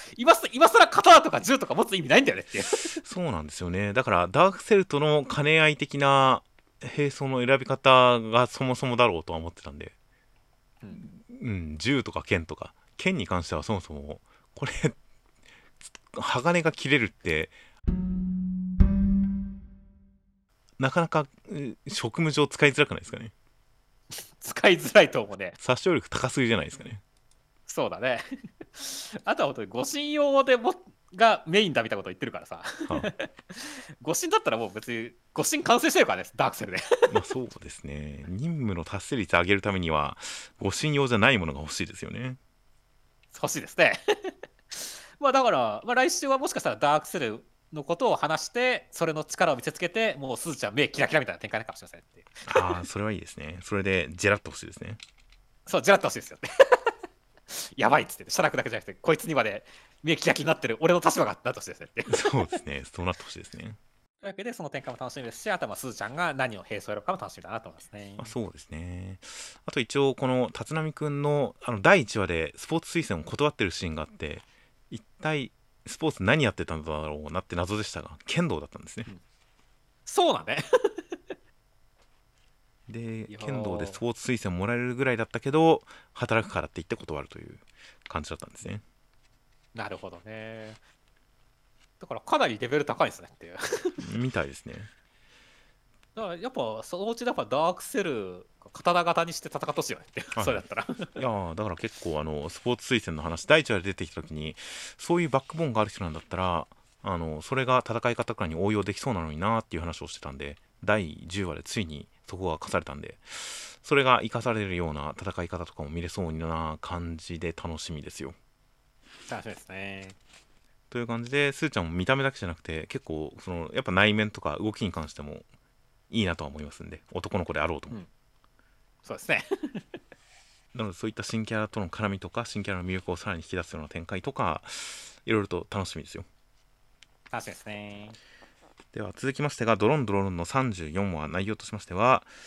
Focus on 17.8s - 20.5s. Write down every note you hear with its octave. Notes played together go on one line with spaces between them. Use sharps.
F#3
G3